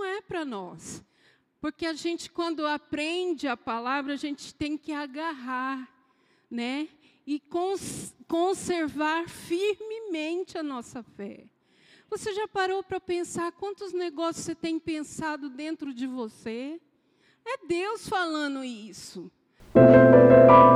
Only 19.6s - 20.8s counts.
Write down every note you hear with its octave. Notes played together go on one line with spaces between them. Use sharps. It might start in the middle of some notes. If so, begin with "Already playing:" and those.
B2 A3 C4 F4 C5 E5
C5
B4 D5
C5 E5
B5 D6